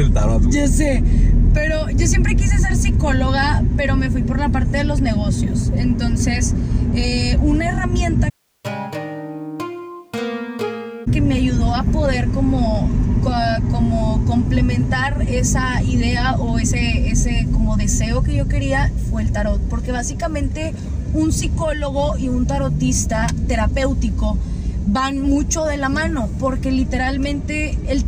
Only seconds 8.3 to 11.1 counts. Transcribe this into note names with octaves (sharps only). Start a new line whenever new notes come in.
C#3 G3 G#3
D#3 D4
F4
A#3 B3
A#3 G#4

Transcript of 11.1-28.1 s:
que me ayudó a poder como, co- como complementar esa idea o ese, ese como deseo que yo quería fue el tarot. Porque básicamente un psicólogo y un tarotista terapéutico van mucho de la mano, porque literalmente el,